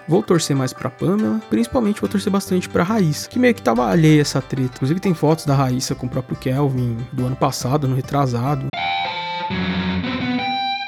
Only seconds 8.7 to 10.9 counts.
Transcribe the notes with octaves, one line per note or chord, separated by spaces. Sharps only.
F5 G5
C5 A5
F2 F#3
B3 C4
B3
G5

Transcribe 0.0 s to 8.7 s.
Vou torcer mais pra Pamela. Principalmente vou torcer bastante pra Raíssa, que meio que tava alheia essa treta. Inclusive tem fotos da Raíssa com o próprio Kelvin do ano passado, no retrasado.